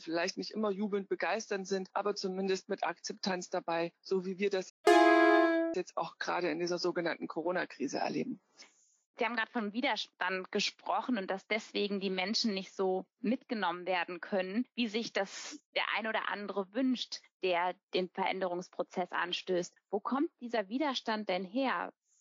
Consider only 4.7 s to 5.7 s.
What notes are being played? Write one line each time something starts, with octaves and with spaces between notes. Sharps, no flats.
E4 F4 G#4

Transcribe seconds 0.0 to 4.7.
vielleicht nicht immer jubelnd begeisternd sind, aber zumindest mit Akzeptanz dabei, so wie wir das